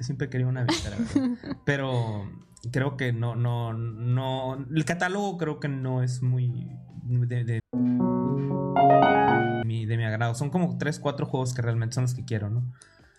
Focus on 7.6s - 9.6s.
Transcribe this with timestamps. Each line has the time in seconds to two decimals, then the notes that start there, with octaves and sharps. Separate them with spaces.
7.73 B2
8.00 F#3
8.24 C#3
8.50 F#3
8.76 C#3 F5
8.90 D#5
9.02 G#3 F#5
9.15 G#5
9.28 A#2 F#5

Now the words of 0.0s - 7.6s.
siempre quería una Vita, la verdad. Pero creo que no, no, no. El catálogo creo que no es muy de,